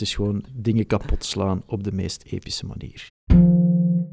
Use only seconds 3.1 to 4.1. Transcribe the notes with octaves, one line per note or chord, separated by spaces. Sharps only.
D#3 F3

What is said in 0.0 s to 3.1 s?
is gewoon dingen kapot slaan op de meest epische manier,